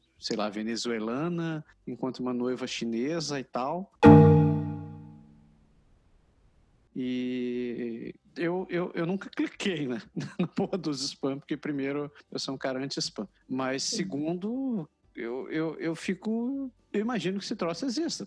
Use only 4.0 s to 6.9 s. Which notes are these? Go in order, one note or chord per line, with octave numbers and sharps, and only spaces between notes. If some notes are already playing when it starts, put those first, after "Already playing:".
G2 D#3 A3 D4 A#4 G#5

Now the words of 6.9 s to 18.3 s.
E eu, eu, eu nunca cliquei, né? Na porra dos spam, porque primeiro eu sou um cara anti-spam. Mas segundo, eu, eu, eu fico. Eu imagino que esse troço exista.